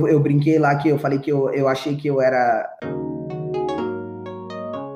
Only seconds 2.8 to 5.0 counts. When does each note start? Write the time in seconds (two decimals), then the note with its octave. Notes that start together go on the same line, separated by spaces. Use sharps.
2.82 D#2 C#3 F#3 A#3 D#4
3.30 F#4
3.54 G#4
3.69 C#5
3.78 G#2 F#3 A#3 A#4
4.26 C#5
4.50 D#5
4.73 C#3 G#3 C#5